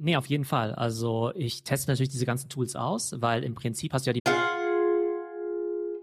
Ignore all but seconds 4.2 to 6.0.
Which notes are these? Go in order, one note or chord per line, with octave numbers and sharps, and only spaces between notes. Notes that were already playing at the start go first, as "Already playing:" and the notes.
F4 G#4 F#5